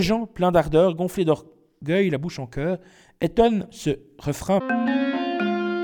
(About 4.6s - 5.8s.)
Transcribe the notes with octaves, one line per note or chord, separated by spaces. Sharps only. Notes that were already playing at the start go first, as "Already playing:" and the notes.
Already playing: C4
A#3
C4 C#4
F4
G#3 F4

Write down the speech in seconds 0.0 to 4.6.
gens, pleins d'ardeur, gonflés d'orgueil, la bouche en cœur, étonnent ce refrain